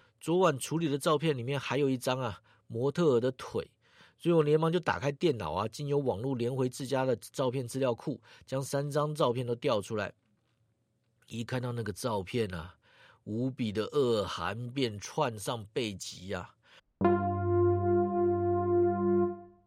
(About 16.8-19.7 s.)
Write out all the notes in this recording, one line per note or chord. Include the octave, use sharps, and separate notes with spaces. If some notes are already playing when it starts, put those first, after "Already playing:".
G2 F4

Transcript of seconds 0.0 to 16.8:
昨晚处理的照片里面还有一张啊模特儿的腿，所以我连忙就打开电脑啊，经由网络连回自家的照片资料库，将三张照片都调出来。一看到那个照片啊，无比的恶寒便窜上背脊啊！